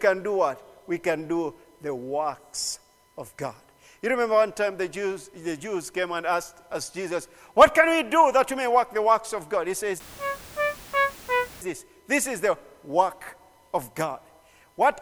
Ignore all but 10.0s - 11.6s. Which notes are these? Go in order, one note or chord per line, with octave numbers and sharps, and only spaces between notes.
C#5
D5
C#5
B4